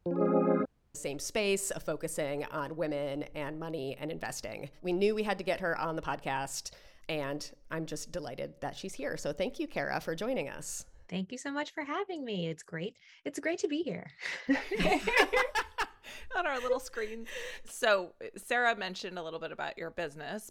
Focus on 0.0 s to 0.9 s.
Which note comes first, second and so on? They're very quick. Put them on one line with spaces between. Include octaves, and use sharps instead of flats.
F3 C#4 G#4 G#3 C4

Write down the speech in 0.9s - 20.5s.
same space, of focusing on women and money and investing. We knew we had to get her on the podcast, and I'm just delighted that she's here. So thank you, Kara, for joining us. Thank you so much for having me. It's great. It's great to be here. on our little screen. So, uh, Sara mentioned a little bit about your business,